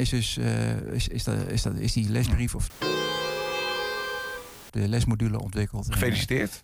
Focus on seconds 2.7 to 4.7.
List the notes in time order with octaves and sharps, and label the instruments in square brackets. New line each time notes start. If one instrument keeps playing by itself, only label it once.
[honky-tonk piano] D#3 F#3 A3 [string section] G#4 B4 D6 [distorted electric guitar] C5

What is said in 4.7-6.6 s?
de lesmodule ontwikkeld. En, eh, Gefeliciteerd.